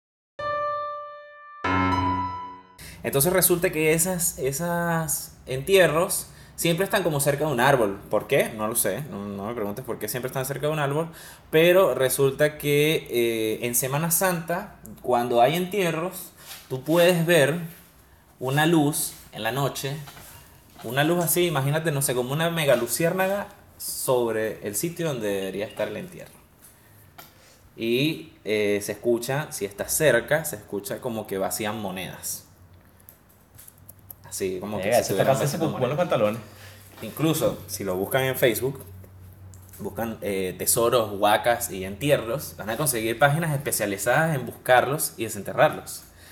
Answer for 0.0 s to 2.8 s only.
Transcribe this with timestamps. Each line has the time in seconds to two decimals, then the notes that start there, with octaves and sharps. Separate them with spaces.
0.39 D5
1.64 F#2
1.92 B5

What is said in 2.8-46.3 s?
Entonces resulta que esas, esas entierros siempre están como cerca de un árbol. ¿Por qué? No lo sé. No, me preguntes por qué siempre están cerca de un árbol. Pero resulta que eh, en Semana Santa, cuando hay entierros, tú puedes ver una luz en la noche. Una luz así, imagínate, no sé, como una mega luciérnaga sobre el sitio donde debería estar el entierro. Y eh, se escucha, si estás cerca, se escucha como que vacían monedas. Así, como que ese te ese los monedas. pantalones. Incluso, si lo buscan en Facebook, buscan eh, tesoros, huacas y entierros, van a conseguir páginas especializadas en buscarlos y desenterrarlos.